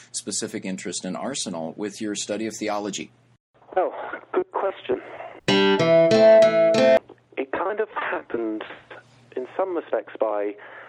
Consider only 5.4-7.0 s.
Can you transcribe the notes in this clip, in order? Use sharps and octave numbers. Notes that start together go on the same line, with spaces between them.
G3 D4
E3
A3 C4
E3
A3 C4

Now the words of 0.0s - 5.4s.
specific interest in Arsenal, with your study of theology? Oh, good question.